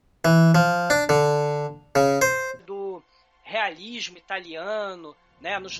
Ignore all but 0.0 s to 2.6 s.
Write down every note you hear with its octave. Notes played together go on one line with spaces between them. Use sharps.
E3
F3
D4
D3
C#3
C5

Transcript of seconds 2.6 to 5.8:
do realismo italiano, né, nos